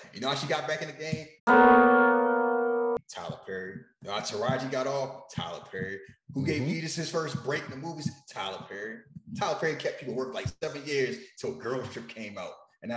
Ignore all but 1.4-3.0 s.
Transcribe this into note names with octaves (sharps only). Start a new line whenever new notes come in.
A#3 B3 C#5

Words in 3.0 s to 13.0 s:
Tyler Perry. You know how Taraji got off? Tyler Perry. Who gave Mhm. Idris his first break in the movies? Tyler Perry. Tyler Perry kept people working like seven years till Girl Trip came out, and now